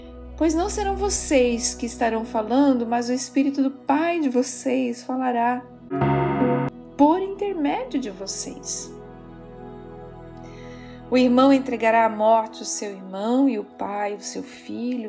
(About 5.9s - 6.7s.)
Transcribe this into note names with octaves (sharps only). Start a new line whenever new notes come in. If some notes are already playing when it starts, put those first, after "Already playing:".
Already playing: C#3 F#3
C#2
B3